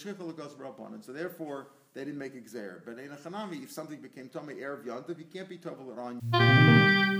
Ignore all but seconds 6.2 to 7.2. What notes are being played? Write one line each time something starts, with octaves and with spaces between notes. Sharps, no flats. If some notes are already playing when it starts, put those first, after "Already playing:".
Already playing: A#2
F4
A#2 G4
C3
D#3
A#3
G3